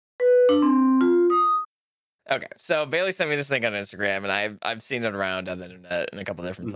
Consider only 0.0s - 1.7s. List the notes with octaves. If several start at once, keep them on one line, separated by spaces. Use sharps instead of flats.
B4
D4
C4
F4
D#6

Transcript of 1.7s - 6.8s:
Okay, so Bailey sent me this thing on Instagram, and I've I've seen it around on the internet in a couple different Mhm.